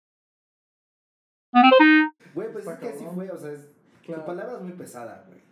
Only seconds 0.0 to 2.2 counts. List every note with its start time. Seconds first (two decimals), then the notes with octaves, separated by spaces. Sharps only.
1.55 B3
1.63 C4
1.71 C5
1.80 D#4